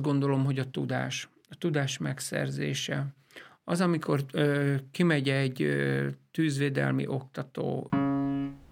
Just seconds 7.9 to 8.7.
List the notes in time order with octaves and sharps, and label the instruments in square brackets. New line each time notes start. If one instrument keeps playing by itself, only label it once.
[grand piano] C#3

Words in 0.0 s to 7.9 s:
gondolom, hogy a tudás, a tudás megszerzése, az, amikor ö, kimegy egy ö, tűzvédelmi oktató,